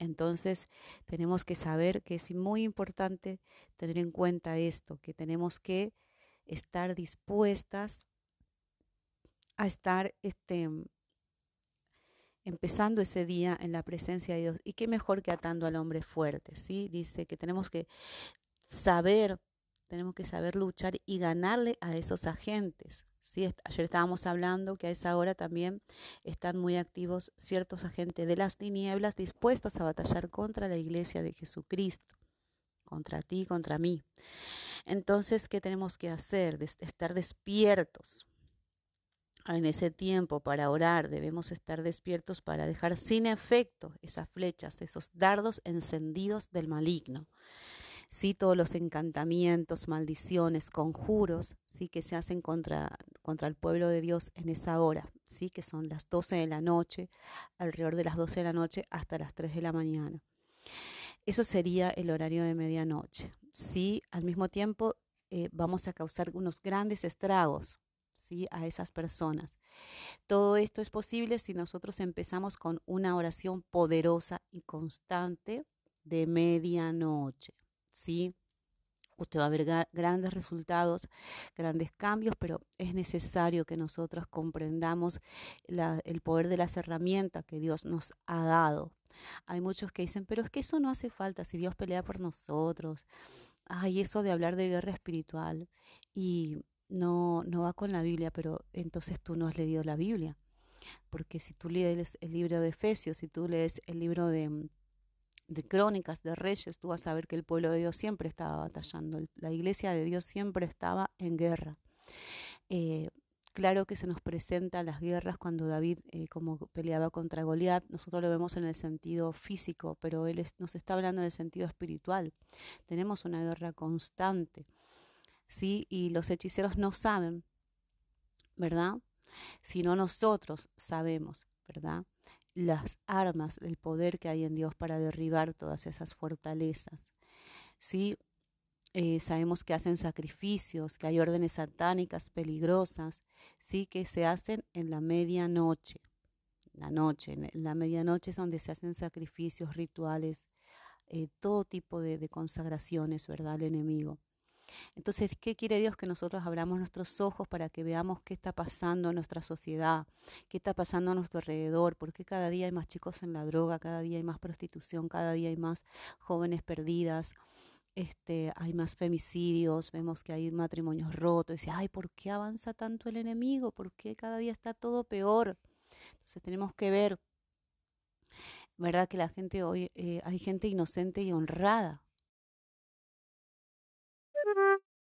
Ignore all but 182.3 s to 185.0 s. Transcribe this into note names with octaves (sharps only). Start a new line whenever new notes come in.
D5
G#4
G4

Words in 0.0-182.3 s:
Entonces tenemos que saber que es muy importante tener en cuenta esto, que tenemos que estar dispuestas a estar este, empezando ese día en la presencia de Dios. Y qué mejor que atando al hombre fuerte, ¿sí? Dice que tenemos que saber, tenemos que saber luchar y ganarle a esos agentes. ¿sí? Ayer estábamos hablando que a esa hora también están muy activos ciertos agentes de las tinieblas dispuestos a batallar contra la iglesia de Jesucristo, contra ti, contra mí. Entonces, ¿qué tenemos que hacer? estar despiertos en ese tiempo para orar debemos estar despiertos para dejar sin efecto esas flechas, esos dardos encendidos del maligno. Sí, todos los encantamientos, maldiciones, conjuros, sí, que se hacen contra, contra el pueblo de Dios en esa hora, sí, que son las 12 de la noche, alrededor de las 12 de la noche hasta las 3 de la mañana. Eso sería el horario de medianoche. Sí, al mismo tiempo eh, vamos a causar unos grandes estragos, a esas personas. Todo esto es posible si nosotros empezamos con una oración poderosa y constante de medianoche. ¿sí? Usted va a ver grandes resultados, grandes cambios, pero es necesario que nosotros comprendamos el poder de las herramientas que Dios nos ha dado. Hay muchos que dicen, pero es que eso no hace falta si Dios pelea por nosotros. Ay, eso de hablar de guerra espiritual. Y no, no va con la Biblia, pero entonces tú no has leído la Biblia. Porque si tú lees el libro de Efesios, si tú lees el libro de, de Crónicas, de Reyes, tú vas a ver que el pueblo de Dios siempre estaba batallando. La iglesia de Dios siempre estaba en guerra. Eh, claro que se nos presenta las guerras cuando David eh, como peleaba contra Goliat, nosotros lo vemos en el sentido físico, pero él nos está hablando en el sentido espiritual. Tenemos una guerra constante. ¿Sí? Y los hechiceros no saben, ¿verdad? Sino nosotros sabemos, ¿verdad? Las armas, el poder que hay en Dios para derribar todas esas fortalezas, ¿sí? Eh, sabemos que hacen sacrificios, que hay órdenes satánicas peligrosas, sí, que se hacen en la medianoche. La noche, en la medianoche es donde se hacen sacrificios, rituales, eh, todo tipo de, de consagraciones, ¿verdad? Al enemigo. Entonces, ¿qué quiere Dios? Que nosotros abramos nuestros ojos para que veamos qué está pasando en nuestra sociedad, qué está pasando a nuestro alrededor, porque cada día hay más chicos en la droga, cada día hay más prostitución, cada día hay más jóvenes perdidas. Este, hay más femicidios, vemos que hay matrimonios rotos, y dice, ay, ¿por qué avanza tanto el enemigo? ¿Por qué cada día está todo peor? Entonces tenemos que ver, ¿verdad? Que la gente hoy, eh, hay gente inocente y honrada,